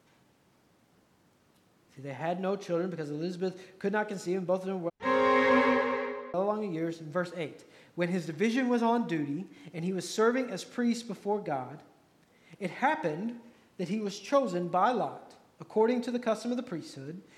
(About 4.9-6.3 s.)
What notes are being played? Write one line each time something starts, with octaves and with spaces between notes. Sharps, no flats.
C4 G#4 A#4 C5 C#5